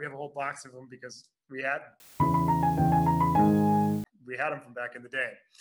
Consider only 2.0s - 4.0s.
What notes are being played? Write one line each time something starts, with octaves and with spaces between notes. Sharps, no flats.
E2 C#3 E3 B5
B5
A#5
G#5
E2 C#3 E3 G5
G#5
A#5
B5
G#2 D#3 G#3 G#5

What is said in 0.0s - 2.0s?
We have a whole box of them because we had